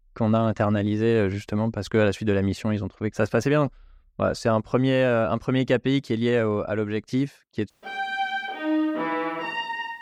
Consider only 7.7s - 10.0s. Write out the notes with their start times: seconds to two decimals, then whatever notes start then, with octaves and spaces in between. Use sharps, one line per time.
7.86 G5
8.55 D#4
8.96 E3
9.43 A#5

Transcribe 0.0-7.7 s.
qu'on a internalisé euh, justement parce qu'à la suite de la mission, ils ont trouvé que ça se passait bien. c'est un premier, euh, un premier KPI qui est lié à l'objectif, qui est de